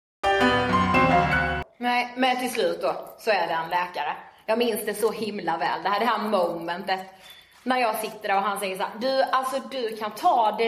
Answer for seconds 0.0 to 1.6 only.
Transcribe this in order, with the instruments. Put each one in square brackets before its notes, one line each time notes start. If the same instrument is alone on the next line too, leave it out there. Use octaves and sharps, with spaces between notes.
[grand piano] G4 D5 G5
D1 B3
F#2 C6
E2 B2 C4 E7
D2 F5
F#6 C#7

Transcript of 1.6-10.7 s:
Nej, men till slut då så är det en läkare. Jag minns det så himla väl, det här, det här momentet. När jag sitter där och han säger så här, du alltså du kan ta det